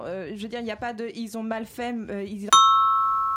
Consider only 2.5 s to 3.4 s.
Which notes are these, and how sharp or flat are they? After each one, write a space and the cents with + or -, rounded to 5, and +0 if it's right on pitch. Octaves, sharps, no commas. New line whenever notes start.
C#6 -20 E6 +0